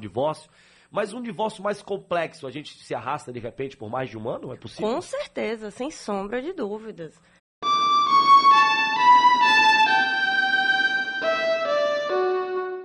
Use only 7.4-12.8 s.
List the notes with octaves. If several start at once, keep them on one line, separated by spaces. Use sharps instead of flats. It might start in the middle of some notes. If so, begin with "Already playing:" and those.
D6
C#6
A5
B5
A5
G5
E5
D5
F#4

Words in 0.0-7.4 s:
o divórcio. Mas um divórcio mais complexo, a gente se arrasta de repente por mais de um ano? É possível? Com certeza, sem sombra de dúvidas.